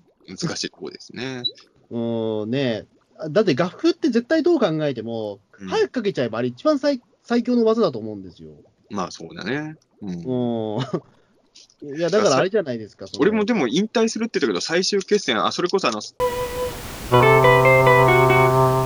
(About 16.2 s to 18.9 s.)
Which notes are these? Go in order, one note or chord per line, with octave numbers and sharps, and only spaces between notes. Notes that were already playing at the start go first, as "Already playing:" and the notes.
Already playing: B4
B2 B4
C3 A4
B4
C5
B4
F#4
F#4